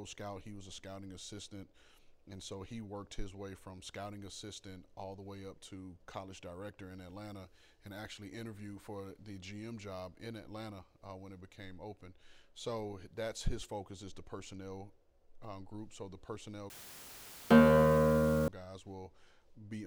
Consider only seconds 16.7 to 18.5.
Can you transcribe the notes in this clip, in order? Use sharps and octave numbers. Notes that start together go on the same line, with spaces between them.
D#2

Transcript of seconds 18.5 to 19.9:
guys will be